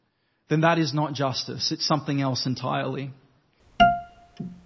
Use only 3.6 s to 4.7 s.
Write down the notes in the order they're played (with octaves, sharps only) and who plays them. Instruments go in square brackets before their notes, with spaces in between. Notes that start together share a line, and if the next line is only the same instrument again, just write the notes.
[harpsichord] F5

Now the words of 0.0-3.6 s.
then that is not justice. It's something else entirely.